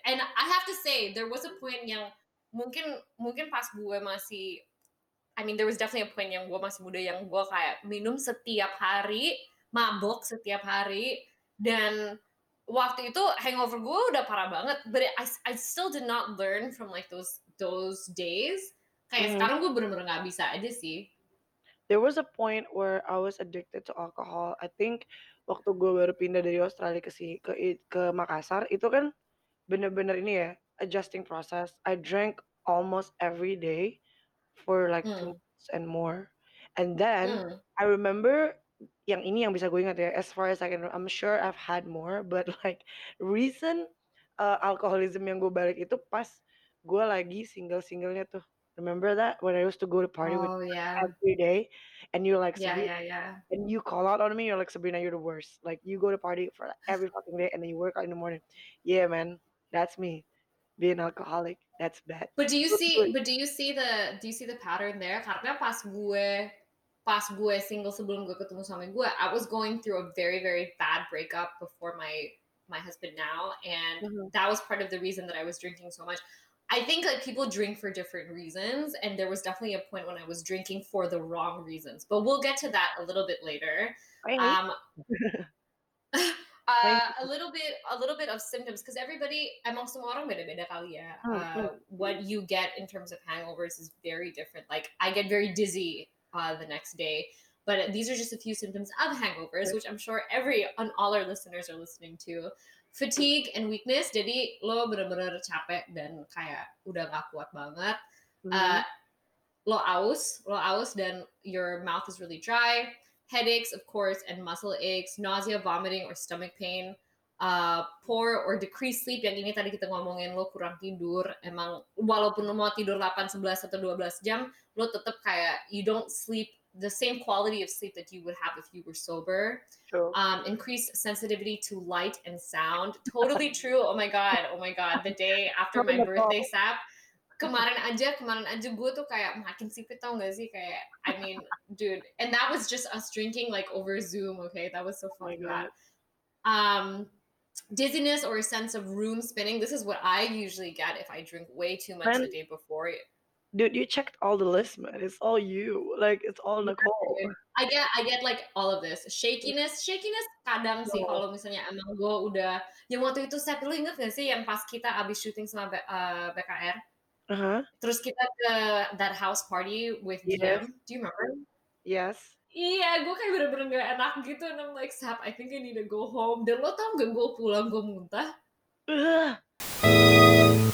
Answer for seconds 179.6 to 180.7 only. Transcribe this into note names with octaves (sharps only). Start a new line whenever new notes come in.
E2 A2 E5 D#6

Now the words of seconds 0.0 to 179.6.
And I have to say, there was a point yang mungkin mungkin pas gue masih I mean, there was definitely a point yang gue masih muda yang gue kayak minum setiap hari, mabok setiap hari, dan waktu itu hangover gue udah parah banget but I, I still did not learn from like those those days. Kayak mm. sekarang gue bener-bener gak bisa aja sih. There was a point where I was addicted to alcohol. I think waktu gue baru pindah dari Australia ke si ke ke Makassar itu kan bener-bener ini ya adjusting process. I drank almost every day for like mm. two months and more. And then mm. I remember yang ini yang bisa gue ingat ya as far as I can I'm sure I've had more but like recent uh, alcoholism yang gue balik itu pas gue lagi single-singlenya tuh. Remember that? When I used to go to party oh, with yeah. every day and you're like yeah yeah yeah. and you call out on me you're like Sabrina you're the worst. Like you go to party for like, every fucking day and then you work out in the morning. Yeah man that's me being alcoholic that's bad but do you see but do you see the do you see the pattern there karena pas gue pas gue single sebelum gue ketemu sama gue, I was going through a very very bad breakup before my my husband now, and mm-hmm. that was part of the reason that I was drinking so much. I think like people drink for different reasons, and there was definitely a point when I was drinking for the wrong reasons. But we'll get to that a little bit later. Um, uh, a little bit, a little bit of symptoms because everybody, I'm also beda-beda kali ya. Hmm, uh, hmm. what you get in terms of hangovers is very different. Like I get very dizzy uh, the next day. But these are just a few symptoms of hangovers, which I'm sure every on all our listeners are listening to. Fatigue and weakness, jadi lo bener-bener capek dan kayak udah gak kuat banget. Mm-hmm. Uh, lo aus, lo aus dan your mouth is really dry. Headaches, of course, and muscle aches, nausea, vomiting, or stomach pain. Uh, poor or decreased sleep yang ini tadi kita ngomongin lo kurang tidur emang walaupun lo mau tidur 8, 11 atau 12 jam lo tetap kayak you don't sleep the same quality of sleep that you would have if you were sober. True. Um, increased sensitivity to light and sound. Totally true. Oh my god. Oh my god. The day after my birthday sap, kemarin aja kemarin aja gue tuh kayak makin sipit tau gak sih kayak I mean dude and that was just us drinking like over Zoom okay that was so funny oh um dizziness or a sense of room spinning. This is what I usually get if I drink way too much the day before. Dude, you checked all the lists, man. It's all you. Like it's all Nicole. I get I get like all of this. Shakiness, shakiness kadang sih oh. kalau misalnya emang gue udah yang waktu itu saya lu inget gak sih yang pas kita abis syuting sama B, uh, BKR. Uh-huh. Terus kita ke that house party with yes. Jim. Do you remember? Yes. Iya, gue kayak bener-bener gak enak gitu. And I'm like, Sap, I think I need to go home. Dan lo tau gak gue pulang, gue muntah? Ugh.